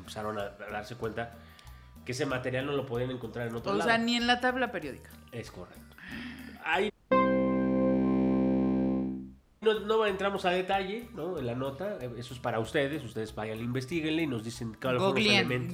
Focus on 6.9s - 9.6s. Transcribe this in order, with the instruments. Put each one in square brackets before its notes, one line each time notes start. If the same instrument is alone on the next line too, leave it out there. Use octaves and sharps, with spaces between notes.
[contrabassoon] C2 [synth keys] C5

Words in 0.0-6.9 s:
empezaron a, darse cuenta que ese material no lo podían encontrar en otro O lado. sea, ni en la tabla periódica. Es correcto. Ahí